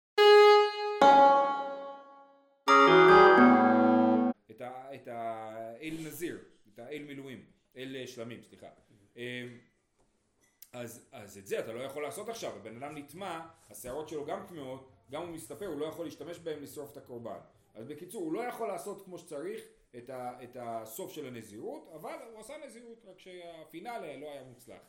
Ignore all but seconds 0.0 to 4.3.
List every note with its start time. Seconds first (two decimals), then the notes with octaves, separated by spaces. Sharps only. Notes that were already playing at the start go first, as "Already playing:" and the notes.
0.18 G#4
1.01 C#4
2.68 C#4 G#4 A#5 D6
2.88 E3 F#4
3.08 G3 G#4 G6
3.38 A2 B3